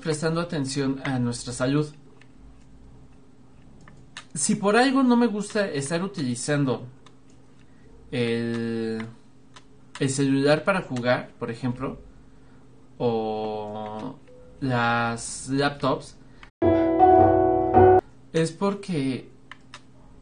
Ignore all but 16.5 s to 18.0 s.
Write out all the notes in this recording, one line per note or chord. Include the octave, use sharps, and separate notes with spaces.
B1 B2 E4
F#4
E4
B1 B2 F#4
B1 B2 F#4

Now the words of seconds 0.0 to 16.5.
prestando atención a nuestra salud. Si por algo no me gusta estar utilizando el el celular para jugar, por ejemplo, o las laptops,